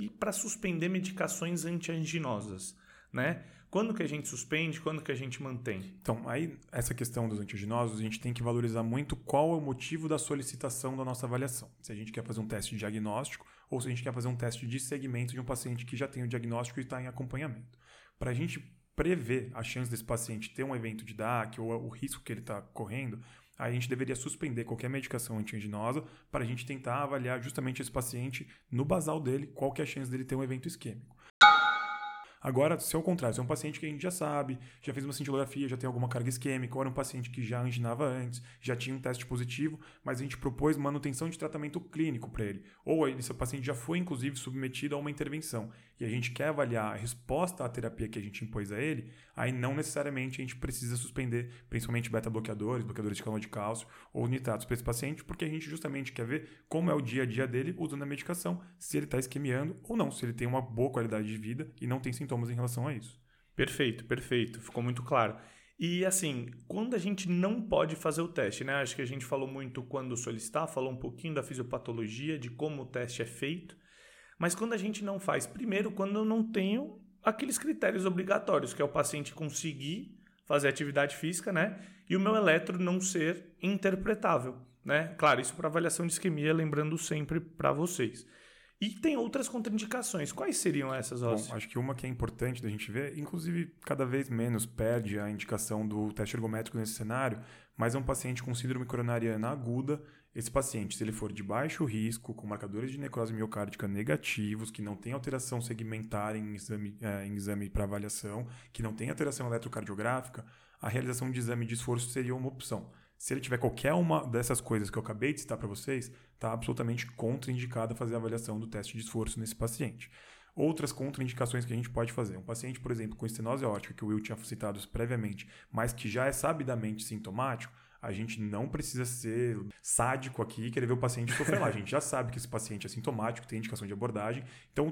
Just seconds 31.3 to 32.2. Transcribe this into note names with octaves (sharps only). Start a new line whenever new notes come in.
G#5 D#6 F6 F#6